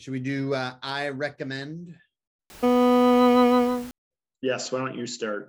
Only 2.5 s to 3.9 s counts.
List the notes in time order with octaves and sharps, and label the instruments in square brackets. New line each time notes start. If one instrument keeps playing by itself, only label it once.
[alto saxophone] B3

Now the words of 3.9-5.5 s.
Yes. Why don't you start?